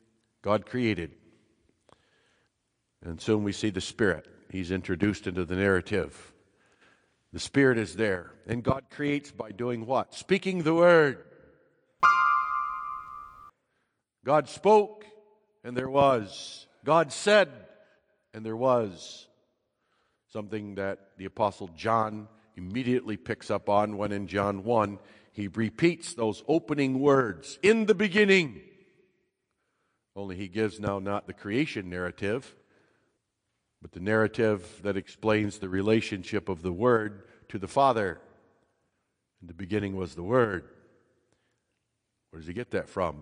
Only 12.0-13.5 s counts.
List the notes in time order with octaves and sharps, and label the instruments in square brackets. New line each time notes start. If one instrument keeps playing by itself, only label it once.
[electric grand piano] C6 D6 D#6 F6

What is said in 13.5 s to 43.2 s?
God spoke, and there was. God said, and there was. Something that the Apostle John immediately picks up on when in John 1 he repeats those opening words in the beginning. Only he gives now not the creation narrative, but the narrative that explains the relationship of the Word to the Father. In the beginning was the Word. Where does he get that from?